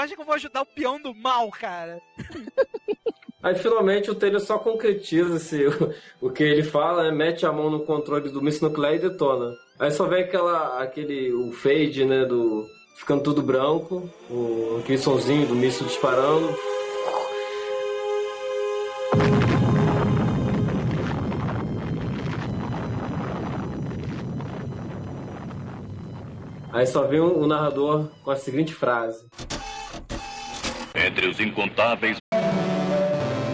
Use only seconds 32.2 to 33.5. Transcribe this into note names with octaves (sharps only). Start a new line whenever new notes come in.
F#3 A3 E5
E3 G3
D3 F#3
D5
D3
A2 C3